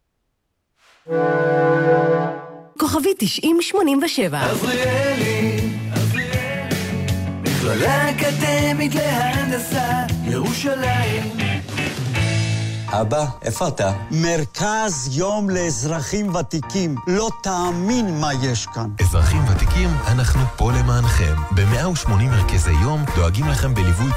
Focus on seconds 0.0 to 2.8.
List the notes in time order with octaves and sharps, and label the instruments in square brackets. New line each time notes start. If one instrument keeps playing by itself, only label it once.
[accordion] D3 E3 [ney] B4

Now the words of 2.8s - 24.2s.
כוכבי 9087. עזריאלי, עזריאלי, מכללה אקדמית להנדסה, ירושלים. אבא, איפה אתה? מרכז יום לאזרחים ותיקים. לא תאמין מה יש כאן. אזרחים ותיקים, אנחנו פה למענכם. ב-180 מרכזי יום דואגים לכם בליווי